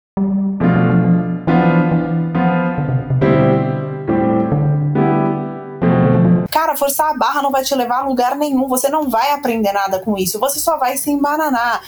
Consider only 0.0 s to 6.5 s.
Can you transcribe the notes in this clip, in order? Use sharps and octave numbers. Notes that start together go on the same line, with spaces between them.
G3
B2 F3 A3 D4 F4
F3
F3
F3
E3 F3 B3 D4 F4
E3
F3 B3 F4
D3
C3
C3
B2 D3 G3 C4 E4 G4
A2 G3 C4 G4
D3
G3 B3 E4 G4
B2 F3 A3 C4
F3
D3
F3
F3